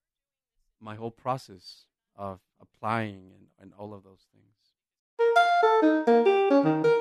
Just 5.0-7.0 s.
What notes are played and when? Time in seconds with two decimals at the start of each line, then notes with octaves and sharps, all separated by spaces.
5.19 A#4
5.36 F5
5.63 A4
5.82 D#4
6.07 A#3
6.26 G4
6.50 C#4
6.64 D#3
6.84 A#4